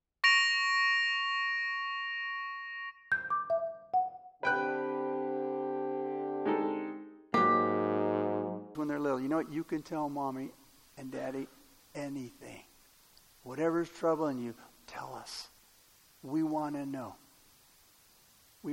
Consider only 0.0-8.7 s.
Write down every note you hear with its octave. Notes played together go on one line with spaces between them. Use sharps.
C#6 A#6 D7 F7
G6
D6
E5
F#5
D3 C4 G4 B4 G5 F#6
G#3 D#4 A4
G#2 F#3 A#3 G4